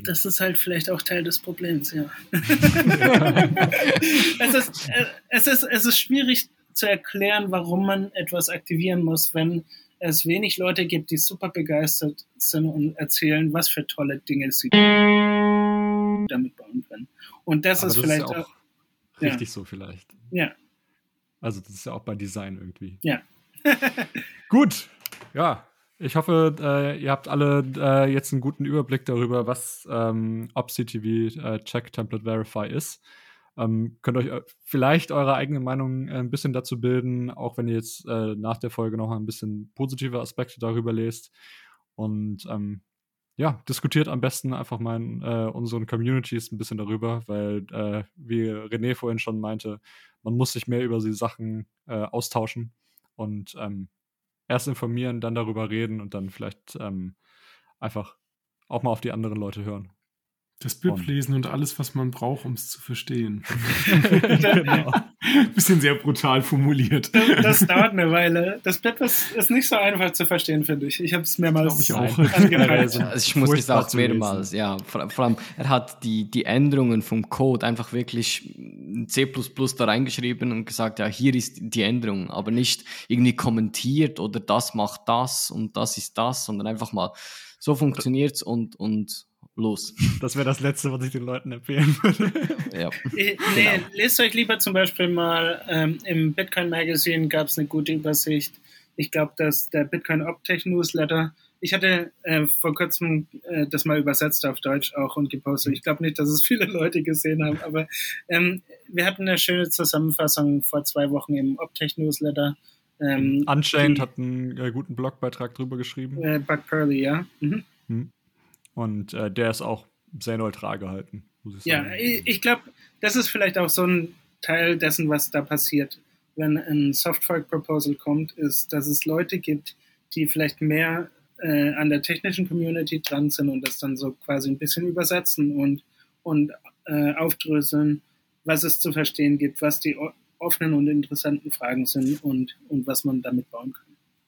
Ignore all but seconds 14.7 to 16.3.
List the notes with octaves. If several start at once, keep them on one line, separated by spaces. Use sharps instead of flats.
G#3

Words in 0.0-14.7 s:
Das ist halt vielleicht auch Teil des Problems, ja. es, ist, äh, es, ist, es ist schwierig zu erklären, warum man etwas aktivieren muss, wenn es wenig Leute gibt, die super begeistert sind und erzählen, was für tolle Dinge sie